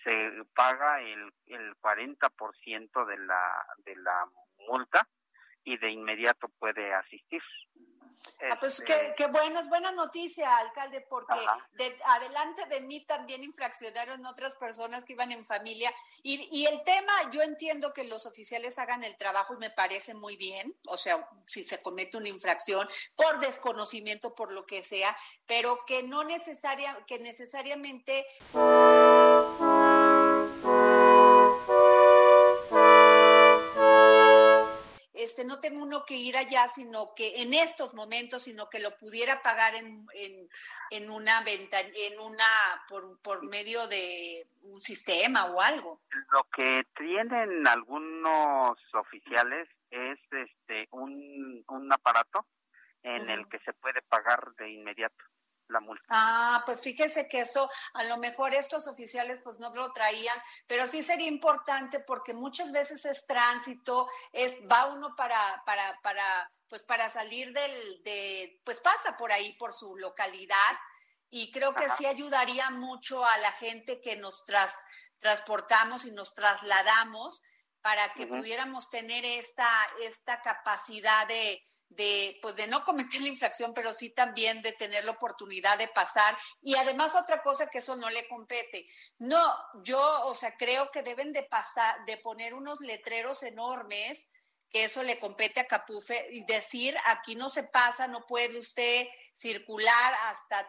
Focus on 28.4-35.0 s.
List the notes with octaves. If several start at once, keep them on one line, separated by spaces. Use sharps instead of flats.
B3 E4 A4 D5
G#3 C#4 E4
G#3 B3 F#4 B4
F#4 B4 D5
A3 E4 B4 D5
A3 E4 A4 C#5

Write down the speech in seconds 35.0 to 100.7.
este, no tenga uno que ir allá, sino que en estos momentos, sino que lo pudiera pagar en, en, en una venta, en una, por, por medio de un sistema o algo. Lo que tienen algunos oficiales es este un, un aparato en el que se puede pagar de inmediato la multa. Ah, pues fíjese que eso a lo mejor estos oficiales pues no lo traían, pero sí sería importante porque muchas veces es tránsito, es va uno para para para pues para salir del de pues pasa por ahí por su localidad y creo que sí ayudaría mucho a la gente que nos tras, transportamos y nos trasladamos para que pudiéramos tener esta, esta capacidad de, de, pues de no cometer la infracción, pero sí también de tener la oportunidad de pasar. Y además otra cosa que eso no le compete. No, yo, o sea, creo que deben de pasar, de poner unos letreros enormes que eso le compete a Capufe y decir aquí no se pasa, no puede usted circular hasta